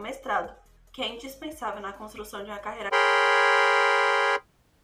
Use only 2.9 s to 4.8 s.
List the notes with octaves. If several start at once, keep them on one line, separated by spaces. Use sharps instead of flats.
G#4 A#4 C#5 G5 B5 C6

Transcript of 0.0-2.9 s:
o mestrado, que é indispensável na construção de uma carreira